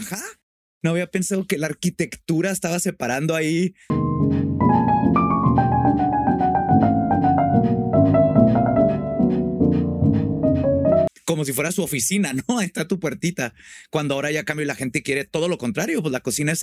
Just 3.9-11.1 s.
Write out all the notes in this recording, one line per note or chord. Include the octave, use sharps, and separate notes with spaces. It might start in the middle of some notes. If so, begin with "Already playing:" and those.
Already playing: F1 D#2 D#3 G#3 B3 C6
F#1 F#2 D#3 G#3
B1 A#2 F3 G#3 C4 B5
G#5
A5
G#5
E2 C3 F3 A3
D6
C#6
E1 D#2 C#3 F#3 C6
G5
G#5
D2 D3 G3 G5
F#5
G#5
E2 C#3 F#3 G5
F#5
G5
A1 G#2 E3 A3 C4 F#5
F5
G1 F#2 D3 F3 G5
F#5
F5
B1 A2 F#3 A#3
G#1 F#2 D3 E5
E5
B1 A2 F#3 B3 E5
F5
F5
D2 D3 G3 B3 E5
D#2 C#3 F#3 B3
F2 D3 F3 A#3
A1 G#2 D#3
F#1 F2 D3 D#5
C#5
D#3 F#3 D#5
E5